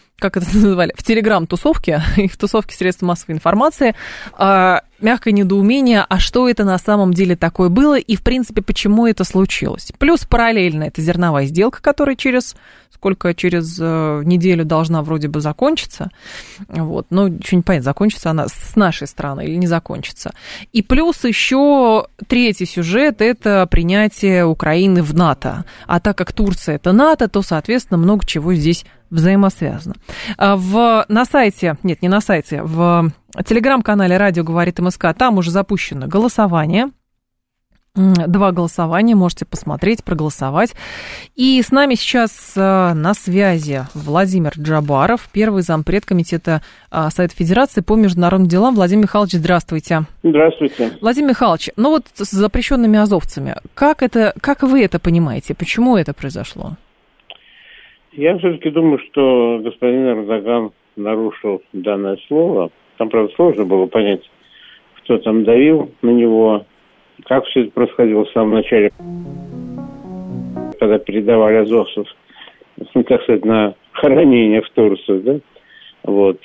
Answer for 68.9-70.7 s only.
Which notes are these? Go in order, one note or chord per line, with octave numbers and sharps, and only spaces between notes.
F3 F4
C#3
B3
C#4
F#3
B2
D#4 F#4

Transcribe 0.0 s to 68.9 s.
как это называли, в телеграм-тусовке и в тусовке средств массовой информации, а, мягкое недоумение, а что это на самом деле такое было и, в принципе, почему это случилось. Плюс параллельно это зерновая сделка, которая через сколько через э, неделю должна вроде бы закончиться. Вот, ну, еще не понятно, закончится она с нашей стороны или не закончится. И плюс еще третий сюжет– это принятие Украины в НАТО. А так как Турция– это НАТО, то, соответственно, много чего здесь взаимосвязано. А В, на сайте, нет, не на сайте, в телеграм-канале «Радио говорит МСК» там уже запущено голосование– Два голосования, можете посмотреть, проголосовать. И с нами сейчас э, на связи Владимир Джабаров, первый зампред комитета э, Совета Федерации по международным делам. Владимир Михайлович, здравствуйте. Здравствуйте. Владимир Михайлович, ну вот с запрещенными азовцами, как, это, как вы это понимаете? Почему это произошло? Я все-таки думаю, что господин Эрдоган нарушил данное слово. Там, правда, сложно было понять, кто там давил на него, как все это происходило в самом начале,